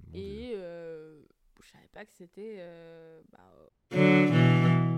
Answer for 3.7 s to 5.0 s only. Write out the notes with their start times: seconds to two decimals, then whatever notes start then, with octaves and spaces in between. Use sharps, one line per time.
3.93 D3 F#3
4.33 B2 E3